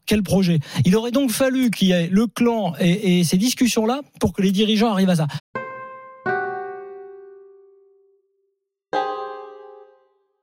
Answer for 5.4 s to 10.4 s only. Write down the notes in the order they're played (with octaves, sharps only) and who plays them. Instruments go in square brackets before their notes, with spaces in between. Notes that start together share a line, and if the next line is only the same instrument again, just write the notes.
[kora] C5
F#4 G4
[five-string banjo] G4 G#4 C5